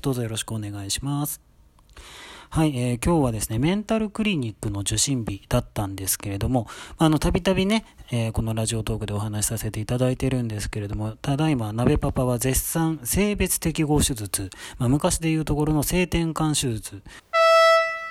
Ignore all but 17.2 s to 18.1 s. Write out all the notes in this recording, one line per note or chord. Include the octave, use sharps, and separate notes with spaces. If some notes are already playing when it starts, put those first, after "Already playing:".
E5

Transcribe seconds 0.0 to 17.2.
どうぞよろしくお願いします。はい、えー、今日はですね、メンタルクリニックの受診日だったんですけれども、あの、たびたびね、えー、このラジオトークでお話しさせていただいてるんですけれども、ただいま、鍋パパは絶賛性別適合手術、まあ、昔で言うところの性転換手術